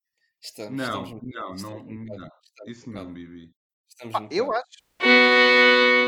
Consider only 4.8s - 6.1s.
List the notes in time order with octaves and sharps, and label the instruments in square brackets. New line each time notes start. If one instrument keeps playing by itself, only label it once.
[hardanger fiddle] B3 F#4